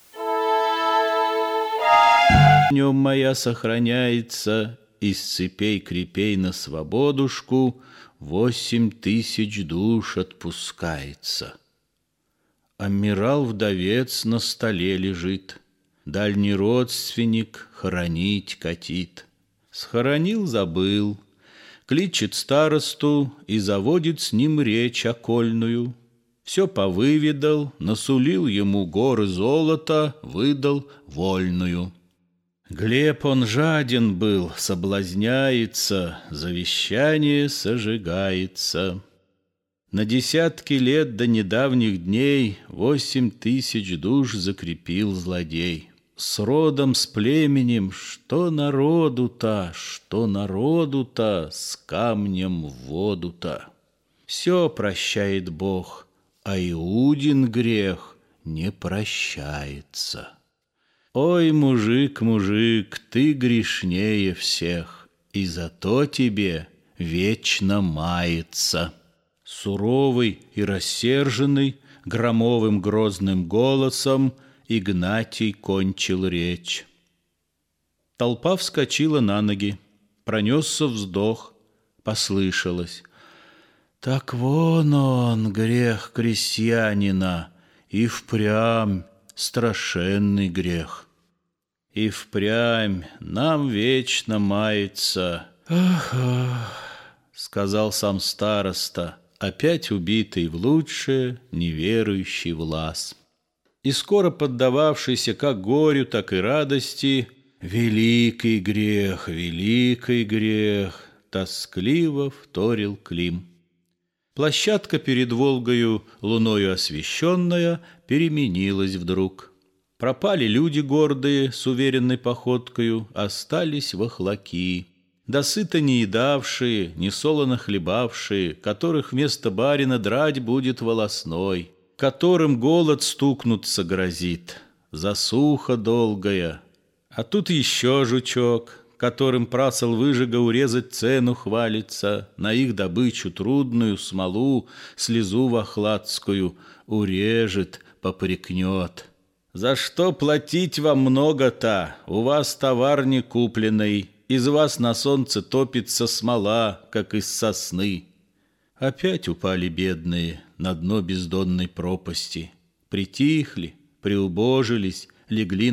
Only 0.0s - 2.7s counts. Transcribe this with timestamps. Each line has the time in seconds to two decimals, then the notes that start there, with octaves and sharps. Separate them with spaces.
0.17 E4 A4
1.81 D#5 F5 G#5 A#5
2.30 G1 D3 F#5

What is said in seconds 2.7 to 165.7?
нем моя сохраняется, Из цепей крепей на свободушку Восемь тысяч душ отпускается. Амирал-вдовец на столе лежит, Дальний родственник хоронить катит. Схоронил, забыл, кличет старосту И заводит с ним речь окольную— все повыведал, насулил ему горы золота, выдал вольную. Глеб он жаден был, соблазняется, завещание сожигается. На десятки лет до недавних дней Восемь тысяч душ закрепил злодей. С родом, с племенем, что народу-то, Что народу-то, с камнем в воду-то. Все прощает Бог— а Иудин грех не прощается. Ой, мужик, мужик, ты грешнее всех, и зато тебе вечно мается. Суровый и рассерженный, громовым грозным голосом Игнатий кончил речь. Толпа вскочила на ноги, пронесся вздох, послышалось. Так вон он, грех крестьянина, и впрямь страшенный грех. И впрямь нам вечно мается. Ах, ах, сказал сам староста, опять убитый в лучшее, неверующий в лаз. И скоро поддававшийся как горю, так и радости, великий грех, великий грех, тоскливо вторил Клим. Площадка перед Волгою, луною освещенная, переменилась вдруг. Пропали люди гордые, с уверенной походкою, остались вахлаки. Досыто не едавшие, не солоно хлебавшие, которых вместо барина драть будет волосной, которым голод стукнуться грозит. Засуха долгая. А тут еще жучок, которым прасол выжига урезать цену хвалится, на их добычу трудную смолу, слезу вахладскую урежет, попрекнет. За что платить вам много-то? У вас товар не купленный, Из вас на солнце топится смола, как из сосны. Опять упали бедные на дно бездонной пропасти. Притихли, приубожились, легли